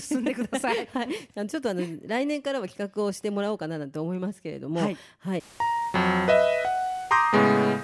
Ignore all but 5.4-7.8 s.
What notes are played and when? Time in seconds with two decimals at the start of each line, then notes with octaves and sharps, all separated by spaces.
5.60 A#5
5.94 F2 F#3
6.28 B4 D#5 E5
6.65 F#5
7.11 A#5 C6 D6 D#6 G6 A#6
7.33 A2 C#3 G#3 B3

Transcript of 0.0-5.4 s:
進んでください。はい、あのちょっとあの来年からは企画をしてもらおうかななんて思いますけれども、ははい。